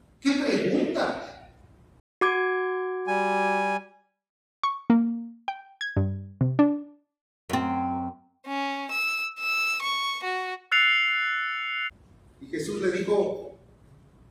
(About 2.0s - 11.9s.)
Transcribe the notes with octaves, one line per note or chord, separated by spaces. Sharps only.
F#4 D6 G#6
G3 G#5
C#6
A#3
G5
G#6
G2
C3
D4
F#2 C4
C#4
E6
E6
C#6
F#4
E6 F#6 A6 C7 C#7 F7